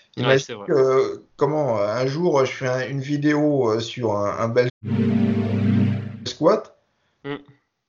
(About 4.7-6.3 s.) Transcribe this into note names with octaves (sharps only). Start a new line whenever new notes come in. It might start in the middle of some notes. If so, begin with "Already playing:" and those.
G#2 C3 G3 A3 A#3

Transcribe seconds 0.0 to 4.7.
Imagine que, comment, un jour, je fais un- une vidéo euh, sur un, un bel